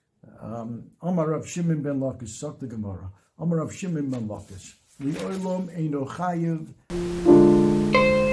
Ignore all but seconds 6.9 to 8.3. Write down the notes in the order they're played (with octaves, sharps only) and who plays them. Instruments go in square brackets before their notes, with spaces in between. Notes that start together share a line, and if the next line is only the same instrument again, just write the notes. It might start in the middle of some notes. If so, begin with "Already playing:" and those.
Already playing: [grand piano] F3
D3 G#3 D4 F4
[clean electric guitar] C5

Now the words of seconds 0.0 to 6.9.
Um, Amar Rav Shimon ben Lakish, Sak the Gemara. Amar Rav Shimon ben Lakish. Li'olam eino chayiv